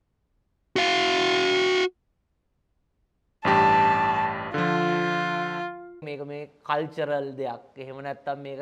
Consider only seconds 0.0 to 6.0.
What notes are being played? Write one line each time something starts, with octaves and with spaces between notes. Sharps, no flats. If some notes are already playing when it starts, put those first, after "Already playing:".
F#4 F5
A1 G2 G4 A5
D3 F3 F4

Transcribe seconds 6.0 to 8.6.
මේක මේ කල්චරල් දෙයක්. එහෙම නැත්නම් මේක